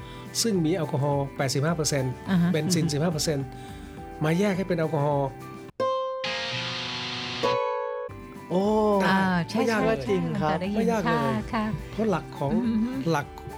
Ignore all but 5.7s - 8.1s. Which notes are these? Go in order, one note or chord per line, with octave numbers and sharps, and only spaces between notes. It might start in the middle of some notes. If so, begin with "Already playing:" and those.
C5
A#3 G#4
B2 F3
A4 B4 C#5